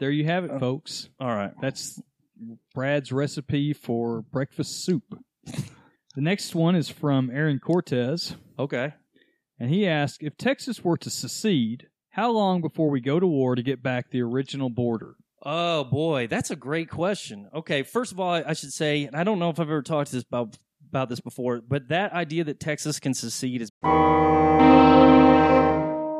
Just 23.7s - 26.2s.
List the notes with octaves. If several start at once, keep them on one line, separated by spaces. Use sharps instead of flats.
E2 D#3 B5 C#6
C4 D#4